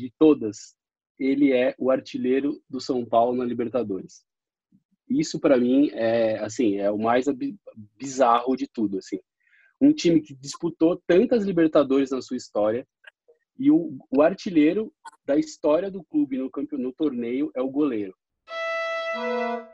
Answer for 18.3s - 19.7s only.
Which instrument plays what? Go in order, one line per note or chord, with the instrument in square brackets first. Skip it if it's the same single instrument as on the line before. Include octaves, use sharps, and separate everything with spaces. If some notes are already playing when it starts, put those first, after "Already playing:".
[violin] E5
[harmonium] A#3 B4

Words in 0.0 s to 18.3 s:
de todas, ele é o artilheiro do São Paulo na Libertadores. Isso para mim é assim é o mais bizarro de tudo, assim. Um time que disputou tantas Libertadores na sua história e o, o artilheiro da história do clube no, no torneio é o goleiro